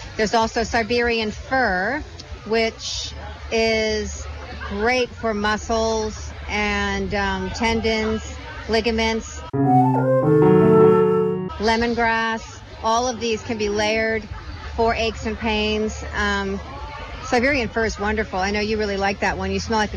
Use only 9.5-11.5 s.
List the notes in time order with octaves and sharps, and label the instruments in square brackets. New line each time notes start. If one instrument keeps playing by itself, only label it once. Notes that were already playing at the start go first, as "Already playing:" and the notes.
[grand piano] C#3
[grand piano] C3 [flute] F#5
[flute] A5
A#4
C5
[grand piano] D#3 [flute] A4
[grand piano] F#3
A3
F#3